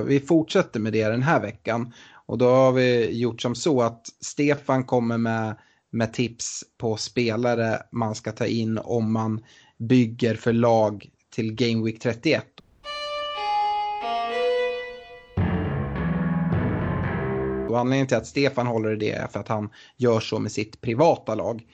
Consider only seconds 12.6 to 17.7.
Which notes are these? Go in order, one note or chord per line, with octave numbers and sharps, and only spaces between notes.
D5
G#4
A#3
B4
F2 A2 D3 D#3
C#2
E2 F#3
G#2 B2 D3 B3
F#1 D#2 F3
C2